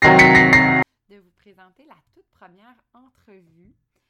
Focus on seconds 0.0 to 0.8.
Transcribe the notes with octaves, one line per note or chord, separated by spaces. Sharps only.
C3 D#3 F#3 A#6 C7
B6 C#7
A#6 C7
A#6 C7